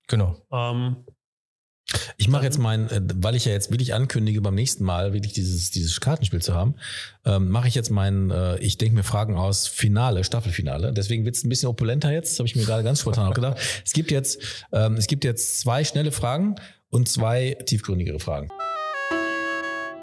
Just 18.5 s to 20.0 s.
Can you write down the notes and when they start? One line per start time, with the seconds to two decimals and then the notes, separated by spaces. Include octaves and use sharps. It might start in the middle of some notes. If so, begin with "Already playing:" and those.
Already playing: G4
18.59 E5
18.76 D#5
18.94 C#5
19.11 E4
19.62 C#5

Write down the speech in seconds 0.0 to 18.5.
Genau. Ähm, Ich mache jetzt mein, äh, weil ich ja jetzt wirklich ankündige, beim nächsten Mal wirklich dieses, dieses Kartenspiel zu haben, ähm, mache ich jetzt mein, äh, ich denke mir Fragen aus Finale, Staffelfinale. Deswegen wird es ein bisschen opulenter jetzt, habe ich mir gerade ganz spontan auch gedacht. Es gibt jetzt, ähm, es gibt jetzt zwei schnelle Fragen und zwei tiefgründigere Fragen.